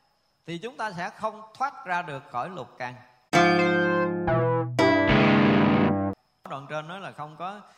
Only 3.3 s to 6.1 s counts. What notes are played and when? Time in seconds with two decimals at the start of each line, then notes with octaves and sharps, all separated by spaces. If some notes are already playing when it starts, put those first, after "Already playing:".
3.33 G#2 F3 G6
3.59 C5
4.27 B2 E3
4.79 G2 E4
5.08 D#2 C#3 G#3 C4